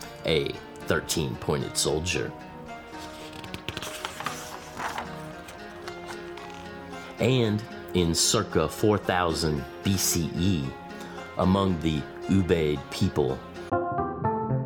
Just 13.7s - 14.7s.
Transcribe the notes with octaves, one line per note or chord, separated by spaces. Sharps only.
C4 F4
E2 G4
A3 A4
C3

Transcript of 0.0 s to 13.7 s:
a 13 pointed soldier. And in circa 4000 BCE, among the Ubaid people,